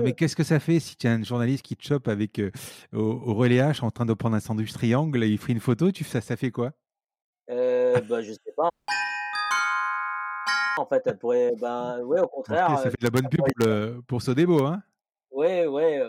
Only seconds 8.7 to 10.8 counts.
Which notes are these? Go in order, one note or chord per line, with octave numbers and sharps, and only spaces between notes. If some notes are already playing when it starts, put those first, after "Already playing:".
G#5 B5 G6 A6 A#6 D#7
D#6 G#6
C6 F6 F#6 C#7
G#5 C6 F6 G#6 A#6 C#7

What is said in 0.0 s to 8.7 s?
Mais qu'est-ce que ça fait si tu as un journaliste qui te chope avec euh, au, au, relais H en train de prendre un sandwich triangle et il fait une photo, tu ça, ça fait quoi? Euh, bah, je sais pas.